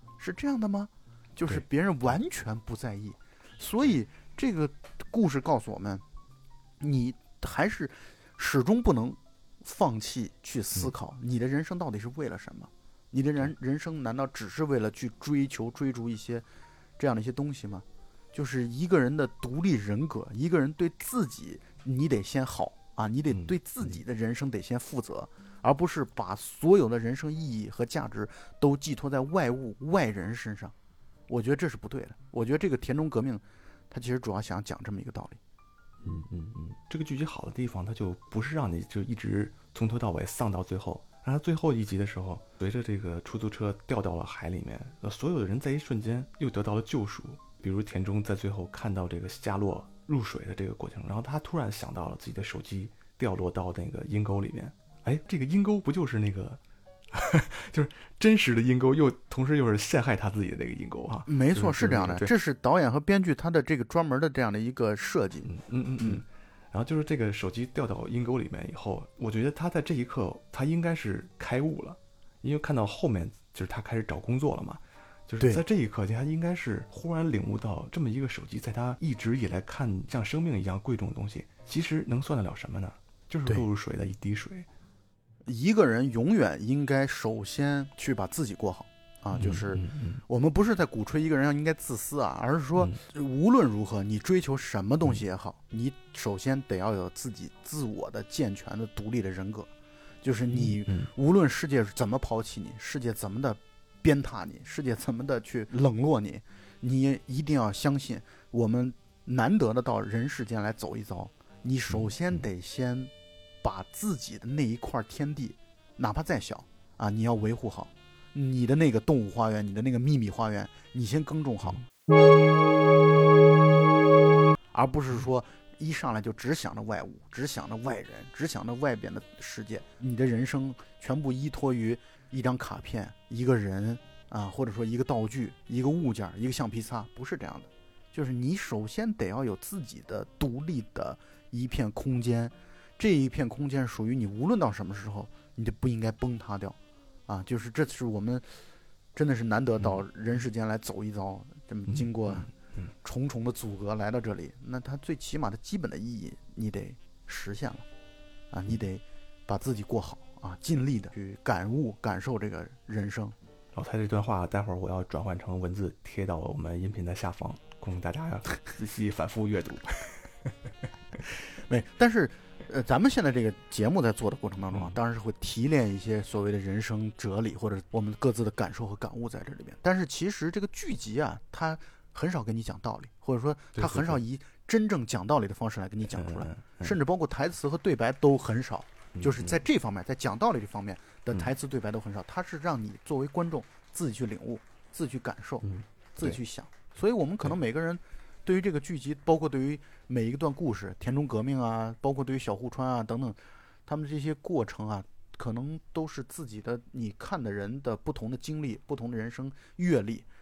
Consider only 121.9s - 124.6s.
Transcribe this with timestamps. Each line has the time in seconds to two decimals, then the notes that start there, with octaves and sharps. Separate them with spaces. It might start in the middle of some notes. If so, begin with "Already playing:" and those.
122.08 D#3 G#4 C#5 C#6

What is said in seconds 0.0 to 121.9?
是这样的吗？就是别人完全不在意。所以这个故事告诉我们，你还是始终不能放弃去思考，你的人生到底是为了什么？你的人人生难道只是为了去追求、追逐一些这样的一些东西吗？就是一个人的独立人格，一个人对自己，你得先好啊，你得嗯对自己的人生得先负责，而不是把所有的人生意义和价值都寄托在外物、外人身上。我觉得这是不对的。我觉得这个田中革命，它其实主要想讲这么一个道理。嗯嗯嗯，这个剧集好的地方，它就不是让你就一直从头到尾丧到最后。然后最后一集的时候，随着这个出租车掉到了海里面，呃，所有的人在一瞬间又得到了救赎。比如田中在最后看到这个夏洛入水的这个过程，然后他突然想到了自己的手机掉落到那个阴沟里面。哎，这个阴沟不就是那个，就是真实的阴沟，又同时又是陷害他自己的那个 阴沟哈、没错，就是是这样的，这是导演和编剧他的这个专门的这样的一个设计。嗯嗯嗯嗯。然后就是这个手机掉到阴沟里面以后，我觉得他在这一刻他应该是开悟了，因为看到后面就是他开始找工作了嘛，就是在这一刻他应该是忽然领悟到这么一个手机，在他一直以来看像生命一样贵重的东西，其实能算得了什么呢？就是对落入水的一滴水。一个人永远应该首先去把自己过好啊，就是我们不是在鼓吹一个人要应该自私啊，而是说无论如何，你追求什么东西也好，你首先得要有自己自我的健全的独立的人格，就是你嗯无论世界怎么抛弃你，世界怎么的鞭挞你，世界怎么的去冷落你，你一定要相信，我们难得的到人世间来走一遭，你首先得先把自己的那一块天地，哪怕再小啊，你要维护好。你的那个动物花园，你的那个秘密花园，你先耕种好，